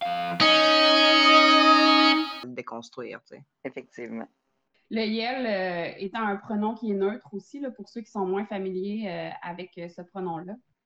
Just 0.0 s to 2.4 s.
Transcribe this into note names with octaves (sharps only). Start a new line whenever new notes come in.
F2 F5
C#4 D#4 D#5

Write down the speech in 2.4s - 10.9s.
le déconstruire, tu sais. Effectivement. Le YEL euh, étant un pronom qui est neutre aussi, là, pour ceux qui sont moins familiers avec ce pronom-là.